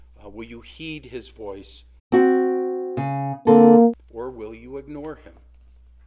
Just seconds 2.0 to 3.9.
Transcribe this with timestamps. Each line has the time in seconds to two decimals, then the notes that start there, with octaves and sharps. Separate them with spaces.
2.12 C4 F#4
2.97 C#3
3.47 D3 A#3 C4 A4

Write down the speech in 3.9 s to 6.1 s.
or will you ignore Him?